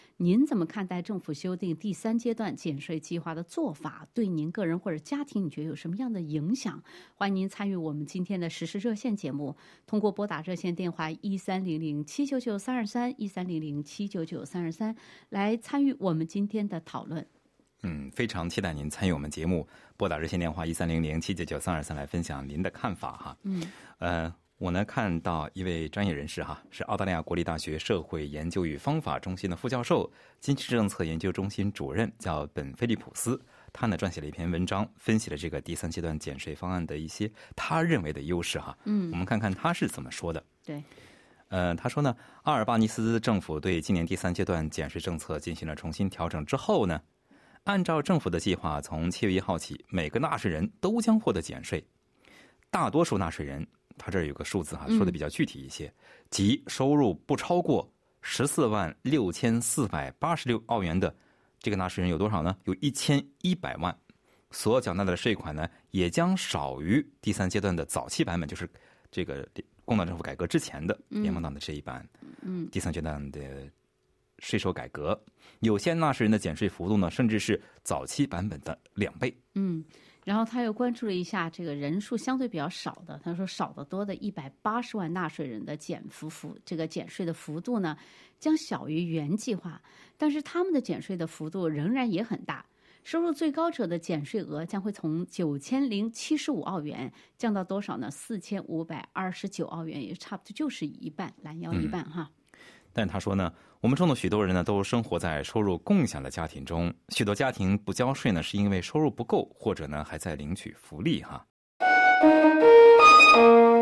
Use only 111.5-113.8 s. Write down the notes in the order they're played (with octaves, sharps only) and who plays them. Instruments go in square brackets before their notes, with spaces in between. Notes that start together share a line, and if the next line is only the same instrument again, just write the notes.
[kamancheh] F#5
D#4
A#4
D#6
A#3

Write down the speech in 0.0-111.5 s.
您怎么看待政府修订第三阶段减税计划的做法？对您个人或者家庭，你觉得有什么样的影响？欢迎您参与我们今天的实时热线节目，通过拨打热线电话一三零零七九九三二三一三零零七九九三二三来参与我们今天的讨论。嗯，非常期待您参与我们节目，拨打热线电话一三零零七九九三二三来分享您的看法哈。嗯，呃。我呢看到一位专业人士哈，是澳大利亚国立大学社会研究与方法中心的副教授、经济政策研究中心主任，叫本菲利普斯。他呢撰写了一篇文章，分析了这个第三阶段减税方案的一些他认为的优势哈。嗯，我们看看他是怎么说的。对，呃，他说呢，阿尔巴尼斯政府对今年第三阶段减税政策进行了重新调整之后呢，按照政府的计划，从七月一号起，每个纳税人都将获得减税，大多数纳税人。他这儿有个数字哈，说的比较具体一些，即收入不超过十四万六千四百八十六澳元的这个纳税人有多少呢？有一千一百万，所缴纳的税款呢，也将少于第三阶段的早期版本，就是这个工党政府改革之前的联邦党的这一版，嗯，第三阶段的税收改革，有些纳税人的减税幅度呢，甚至是早期版本的两倍。嗯，然后他又关注了一下这个人数相对比较少的，他说少得多的一百八十万纳税人的减幅幅这个减税的幅度呢，将小于原计划，但是他们的减税的幅度仍然也很大。收入最高者的减税额将会从九千零七十五澳元降到多少呢？四千五百二十九澳元，也差不多就是一半，拦腰一半哈。但他说呢，我们中的许多人呢都生活在收入共享的家庭中，许多家庭不交税呢是因为收入不够，或者呢还在领取福利哈。